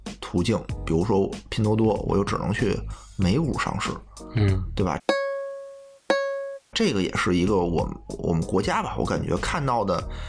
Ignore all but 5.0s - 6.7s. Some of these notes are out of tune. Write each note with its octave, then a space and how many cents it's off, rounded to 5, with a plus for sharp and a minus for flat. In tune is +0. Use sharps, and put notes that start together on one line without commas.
C#5 -10
C#5 -10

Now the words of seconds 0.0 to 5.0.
途径，比如说拼多多，我又只能去美股上市，嗯，对吧？